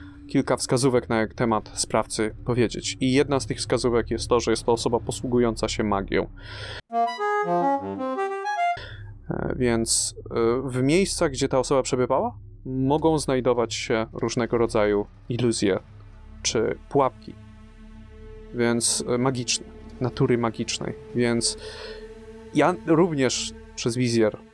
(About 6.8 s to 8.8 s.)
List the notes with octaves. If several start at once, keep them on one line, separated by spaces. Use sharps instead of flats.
A#3
B5
G#4
F3
C#4
G2
C4
G4
G4
G#5
F5